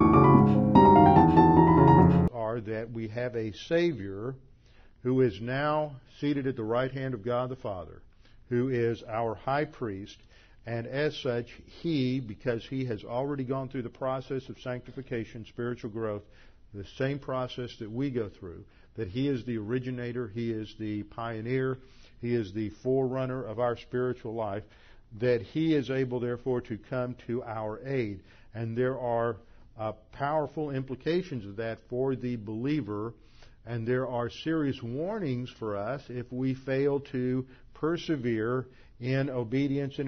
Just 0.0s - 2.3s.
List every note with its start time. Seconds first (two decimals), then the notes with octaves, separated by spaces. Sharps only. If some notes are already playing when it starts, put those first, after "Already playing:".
Already playing: D2 E3 A3 C#6 D6
0.13 C#3 D6
0.24 B5
0.34 G#2
0.55 C4
0.75 G3 A#5
0.85 A#5
0.96 D#3 F5
1.06 G5
1.16 E2 A5
1.37 E2 A5
1.57 E3 A#5
1.67 B5
1.77 C#3 A#5
1.87 A#5
1.98 F2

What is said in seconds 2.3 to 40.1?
are that we have a Savior who is now seated at the right hand of God the Father, who is our high priest, and as such, he, because he has already gone through the process of sanctification, spiritual growth, the same process that we go through, that He is the originator, He is the pioneer, He is the forerunner of our spiritual life, that He is able therefore to come to our aid. And there are uh, powerful implications of that for the believer, and there are serious warnings for us if we fail to persevere in obedience and